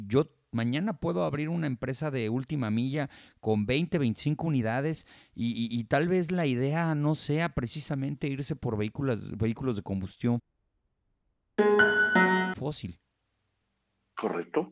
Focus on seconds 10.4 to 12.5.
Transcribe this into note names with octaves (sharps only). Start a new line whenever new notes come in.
G#3
F#6
F#3